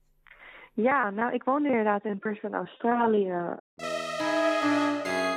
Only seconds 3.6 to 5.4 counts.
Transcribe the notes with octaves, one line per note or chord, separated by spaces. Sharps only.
E2 D#5 E5
D#4 E4 G#4
A#2 D4
F#2 F#4 G#4 E5 F5 C7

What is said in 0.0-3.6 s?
Ja, nou, ik woonde inderdaad in Brisbane, Australië.